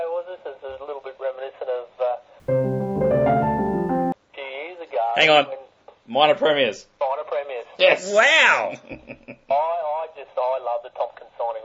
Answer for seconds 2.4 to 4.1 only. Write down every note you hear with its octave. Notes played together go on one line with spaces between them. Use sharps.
C3 C5
G3
G3
D2
C5
C3 D5
D2 F5
D2 A5
G3
F3
C4